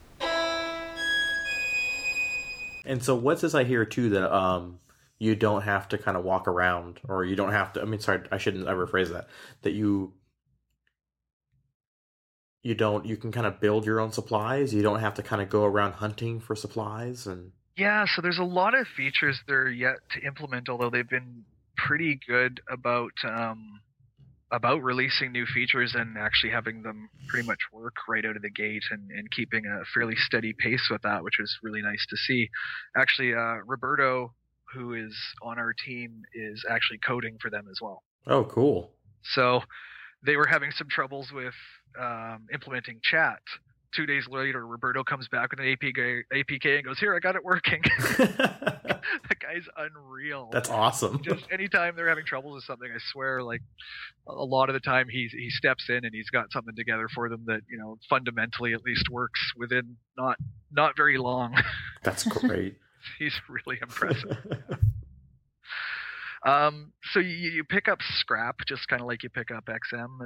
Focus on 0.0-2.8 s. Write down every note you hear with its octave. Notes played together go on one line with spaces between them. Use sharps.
E4
G#6
D#7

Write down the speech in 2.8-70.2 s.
And so what's this I hear too that um you don't have to kind of walk around or you don't have to I mean sorry, I shouldn't ever phrase that. That you you don't you can kind of build your own supplies. You don't have to kind of go around hunting for supplies and Yeah, so there's a lot of features they're yet to implement, although they've been pretty good about um, about releasing new features and actually having them pretty much work right out of the gate and, and keeping a fairly steady pace with that, which was really nice to see. Actually, uh, Roberto, who is on our team, is actually coding for them as well. oh cool. So they were having some troubles with um, implementing chat. Two days later, Roberto comes back with an APK, APK and goes, "Here, I got it working." that guy's unreal. That's awesome. just anytime they're having troubles with something, I swear, like a lot of the time, he he steps in and he's got something together for them that you know fundamentally at least works within not not very long. That's great. he's really impressive. Um, so you, you pick up scrap just kind of like you pick up XM,